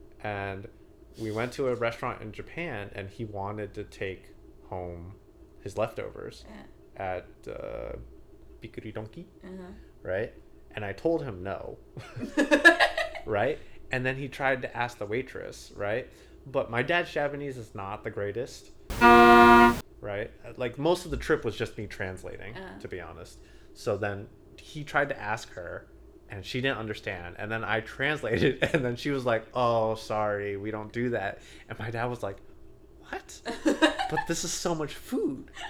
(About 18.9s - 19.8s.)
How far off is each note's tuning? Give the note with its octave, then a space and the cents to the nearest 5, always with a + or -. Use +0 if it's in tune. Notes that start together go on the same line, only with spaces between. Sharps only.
A#3 +40 F4 +15